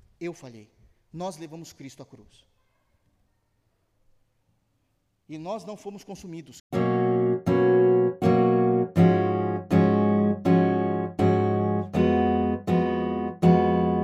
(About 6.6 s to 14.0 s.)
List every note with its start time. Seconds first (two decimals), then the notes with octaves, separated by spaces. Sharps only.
6.73 B2 F#3 A#3 C#4 F#4
7.46 B2 F#3 A#3 C#4 F#4
8.22 B2 F#3 A#3 C#4 F#4
8.96 G#2 F3 G#3 C#4 F#4
9.70 G#2 F3 G#3 C#4 F#4
10.45 G#2 F3 G#3 C#4 F#4
11.19 G#2 F3 G#3 C#4 F#4
11.93 F2 F3 G#3 B3 F#4
12.67 F2 F3 G#3 B3 F#4
13.42 F2 F3 G#3 B3 F#4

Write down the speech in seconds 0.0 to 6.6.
Eu falhei. Nós levamos Cristo à cruz. E nós não fomos consumidos.